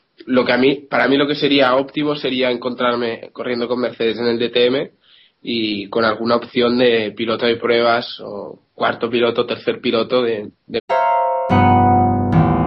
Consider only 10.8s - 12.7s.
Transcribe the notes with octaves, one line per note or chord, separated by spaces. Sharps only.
C5 C#5 E5 F5 A#5
F1 G2 B3 D#4 F#5
A1 D#2